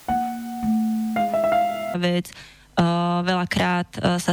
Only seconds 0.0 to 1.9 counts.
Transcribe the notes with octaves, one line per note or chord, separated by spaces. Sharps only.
A#3 F#5
A3
G#3 F5
E5
E5
F5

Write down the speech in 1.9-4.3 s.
vec. Uh, veľakrát uh, sa